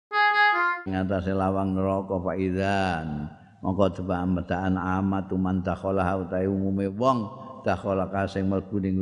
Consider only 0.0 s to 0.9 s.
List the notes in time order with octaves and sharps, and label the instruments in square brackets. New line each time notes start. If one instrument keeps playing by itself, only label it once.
[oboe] G#4
G#4
F4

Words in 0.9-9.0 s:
ngatasé lawang neraka faidan. Mongko coba ambedaan amat man dakhala utahe umume wong dakhala kasing mlebu ning